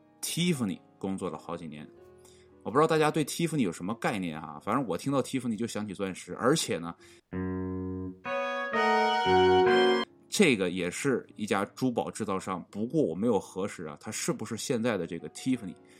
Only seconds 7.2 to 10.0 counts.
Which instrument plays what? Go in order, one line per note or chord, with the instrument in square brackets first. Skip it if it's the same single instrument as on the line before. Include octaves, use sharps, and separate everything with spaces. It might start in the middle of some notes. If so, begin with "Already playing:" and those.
[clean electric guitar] F#2
[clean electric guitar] B3 [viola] C#5
[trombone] A3 [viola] A#4 F#5 [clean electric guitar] D#5
[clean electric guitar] F#2 [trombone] F#4
[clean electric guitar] A#3 B4 C5 [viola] C#4 C6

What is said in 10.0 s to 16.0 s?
这个也是一家珠宝制造商。不过我没有核实啊，它是不是现在的这个 Tiffany？